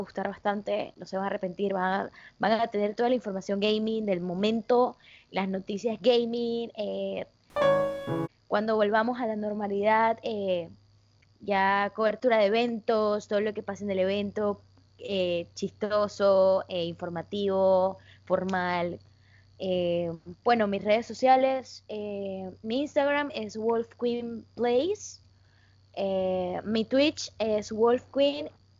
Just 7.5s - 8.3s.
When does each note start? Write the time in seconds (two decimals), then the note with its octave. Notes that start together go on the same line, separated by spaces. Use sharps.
7.56 D5
7.61 G#1 C#5
8.07 C#3 E3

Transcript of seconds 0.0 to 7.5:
gustar bastante, no se van a arrepentir, van a, van a tener toda la información gaming del momento, las noticias gaming, eh,